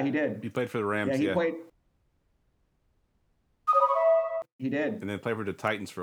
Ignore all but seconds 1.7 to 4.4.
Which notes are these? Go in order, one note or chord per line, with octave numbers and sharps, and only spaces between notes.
D#6
C#5
B5
C#6
E5